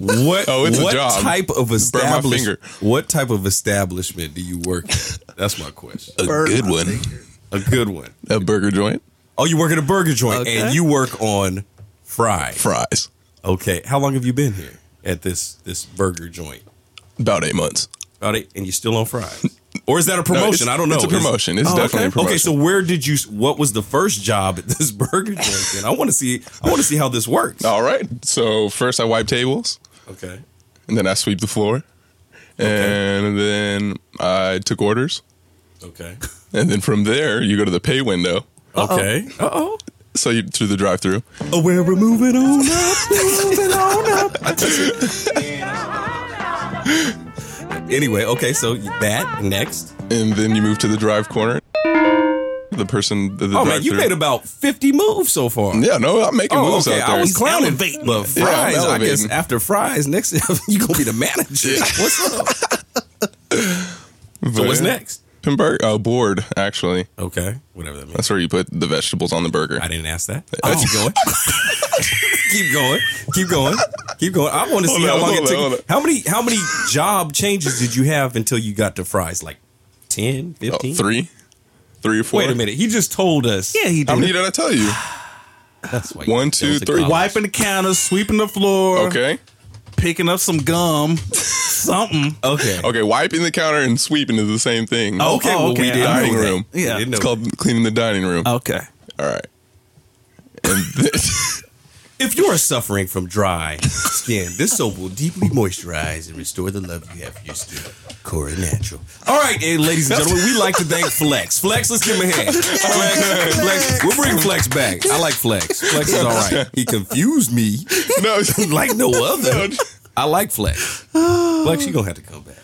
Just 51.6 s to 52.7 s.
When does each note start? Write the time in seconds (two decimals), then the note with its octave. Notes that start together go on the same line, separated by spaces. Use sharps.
51.75 D#5
51.85 E4
51.95 D#4
52.05 C5